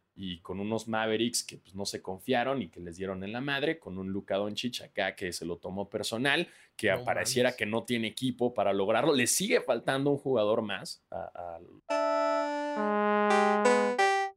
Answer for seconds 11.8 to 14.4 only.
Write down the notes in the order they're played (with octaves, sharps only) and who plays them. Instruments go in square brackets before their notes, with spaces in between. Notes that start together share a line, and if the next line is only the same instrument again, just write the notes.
[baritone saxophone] D4 [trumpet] E5
[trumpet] G#3
[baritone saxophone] G4
B3
G4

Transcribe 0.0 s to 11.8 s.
y con unos Mavericks que pues no se confiaron y que les dieron en la madre, con un Luka Doncic acá que se lo tomó personal, que apareciera que no tiene equipo para lograrlo. Le sigue faltando un jugador más a,